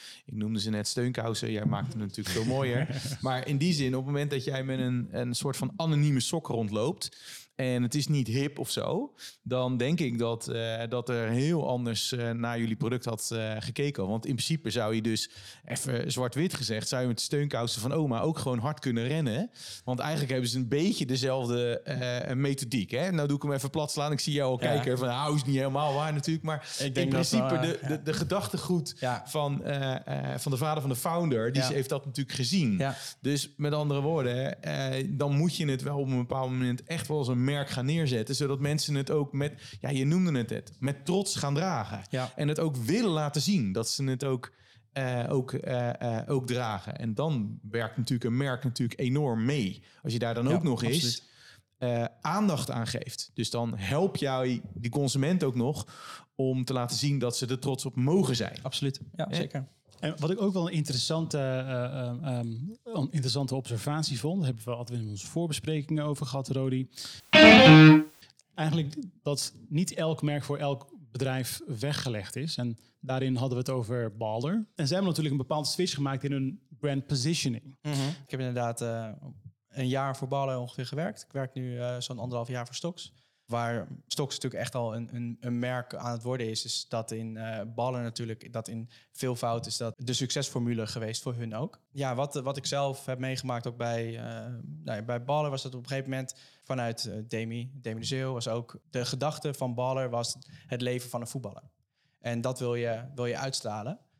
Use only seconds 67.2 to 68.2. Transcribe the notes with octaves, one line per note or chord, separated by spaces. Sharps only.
D#4
A3
B3
C4
D#3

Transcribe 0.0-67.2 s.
Ik noemde ze net steunkousen. Jij maakt het natuurlijk veel mooier. maar in die zin, op het moment dat jij met een, een soort van anonieme sok rondloopt en het is niet hip of zo, dan denk ik dat, uh, dat er heel anders uh, naar jullie product had uh, gekeken. Want in principe zou je dus, even zwart-wit gezegd, zou je met de steunkousen van oma ook gewoon hard kunnen rennen. Want eigenlijk hebben ze een beetje dezelfde methodiek. Hè? Nou doe ik hem even plat slaan. Ik zie jou al ja. kijken van, nou is niet helemaal waar natuurlijk. Maar ik in principe de, de, de, gedachtegoed ja. van, van de vader van de founder, die heeft dat natuurlijk gezien. Dus met andere woorden, dan moet je het wel op een bepaald moment echt wel eens een merk gaan neerzetten, zodat mensen het ook met, ja, je noemde het het, met trots gaan dragen. Ja. En het ook willen laten zien, dat ze het ook, uh, ook, uh, ook dragen. En dan werkt natuurlijk een merk natuurlijk enorm mee. Als je daar dan ook nog eens aandacht aan geeft. Dus dan help jij die consument ook nog om te laten zien dat ze er trots op mogen zijn. Absoluut, ja, zeker. En wat ik ook wel een interessante, uh, um, interessante observatie vond, daar hebben we altijd in onze voorbesprekingen over gehad, Rodi,